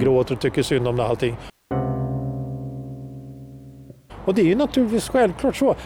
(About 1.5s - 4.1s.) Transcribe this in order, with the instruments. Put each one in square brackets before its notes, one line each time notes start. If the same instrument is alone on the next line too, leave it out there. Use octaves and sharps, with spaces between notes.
[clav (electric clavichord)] C#2 C3 F#5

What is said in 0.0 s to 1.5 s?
gråter och tycker synd om det allting.